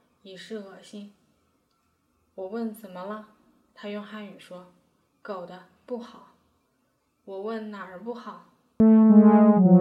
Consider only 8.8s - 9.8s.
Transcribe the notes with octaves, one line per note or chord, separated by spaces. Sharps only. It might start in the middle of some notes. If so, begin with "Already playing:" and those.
Already playing: A3
A3
G#3
G#3
F#3
F3